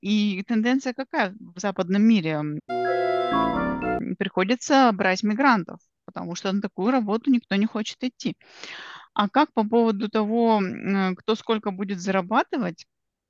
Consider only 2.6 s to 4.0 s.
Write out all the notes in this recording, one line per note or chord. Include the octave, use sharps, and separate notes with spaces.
B2 F5
F4 B4 C5 E5 G#6
A1 B5 C#6 G#6
D1 D5 A#5 F6
B1 A4 F5 E7